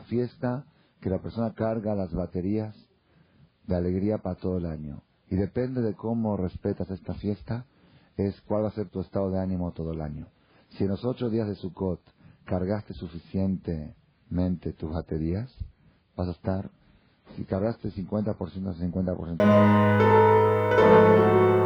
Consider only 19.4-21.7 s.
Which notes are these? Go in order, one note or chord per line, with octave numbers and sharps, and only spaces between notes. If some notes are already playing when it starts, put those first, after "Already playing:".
Already playing: G#2 G#3 B4
A4
B4
G#2 F3 A3 A4
F#4